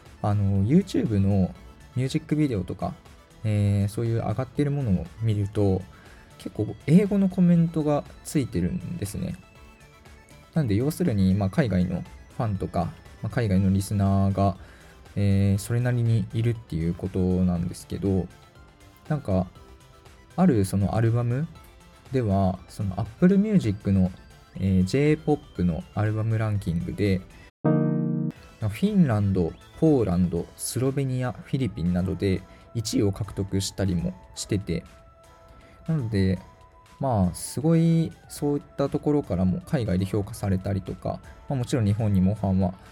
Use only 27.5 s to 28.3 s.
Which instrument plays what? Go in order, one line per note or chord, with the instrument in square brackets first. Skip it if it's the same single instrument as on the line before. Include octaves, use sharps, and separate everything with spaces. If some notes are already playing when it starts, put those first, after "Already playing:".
[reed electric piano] D3 F3 A#3 D#4